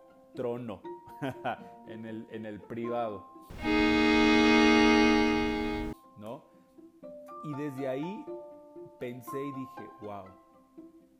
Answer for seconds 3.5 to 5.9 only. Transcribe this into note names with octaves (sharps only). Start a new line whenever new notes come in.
A#3 D#4 G#4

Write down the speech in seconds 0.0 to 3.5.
trono, en, el, en el privado,